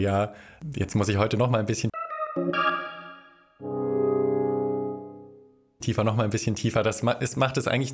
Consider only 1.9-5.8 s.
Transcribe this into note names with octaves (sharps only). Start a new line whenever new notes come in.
E5
D#5
F3 C#4
D#5 G#5 D6 F6 G#6
G2 C3 G#4